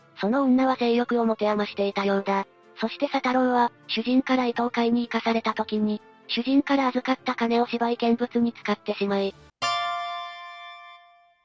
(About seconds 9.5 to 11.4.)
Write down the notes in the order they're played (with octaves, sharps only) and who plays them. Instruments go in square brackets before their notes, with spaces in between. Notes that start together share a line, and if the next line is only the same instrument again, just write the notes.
[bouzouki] F5 [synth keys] C6 D6 A6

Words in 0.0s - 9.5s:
その女は性欲を持て余していたようだ。そして佐太郎は、主人から糸を買いに行かされた時に、主人から預かった金を芝居見物に使ってしまい、